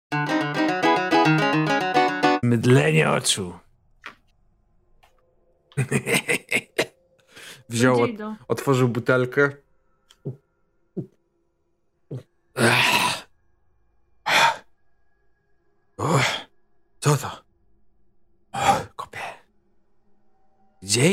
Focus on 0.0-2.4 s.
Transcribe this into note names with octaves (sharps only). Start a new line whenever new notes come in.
D3
G3 C4 D#4
D3
G3 C4 D#4
F#3
B3 E4 G#4
F#3
B3 E4 G#4
D#3
G#3 C#4
D#3
G#3 C#4
F#3
B3 D4 F#4
F#3
B3 D4 F#4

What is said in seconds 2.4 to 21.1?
mydlenie oczu. Wziął, od, otworzył butelkę. Co to? Kopie. Gdzie